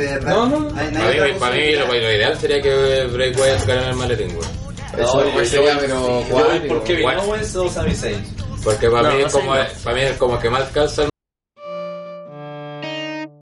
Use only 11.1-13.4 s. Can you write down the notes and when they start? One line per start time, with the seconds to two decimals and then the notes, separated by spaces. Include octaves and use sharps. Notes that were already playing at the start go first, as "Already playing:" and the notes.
11.60 F3 D5
12.28 D3
12.83 D#4